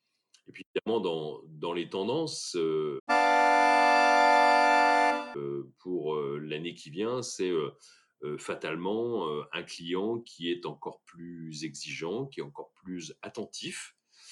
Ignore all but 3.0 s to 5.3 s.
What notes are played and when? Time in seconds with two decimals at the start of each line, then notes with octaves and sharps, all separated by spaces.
3.09 B3 D4 F5 A5 D6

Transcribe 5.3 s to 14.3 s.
pour l'année qui vient, c'est fatalement un client qui est encore plus exigeant, qui est encore plus attentif